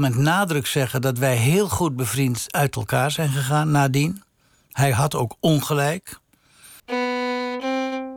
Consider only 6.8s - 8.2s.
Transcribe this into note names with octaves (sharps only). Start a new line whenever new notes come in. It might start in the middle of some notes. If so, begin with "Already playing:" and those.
B3
C4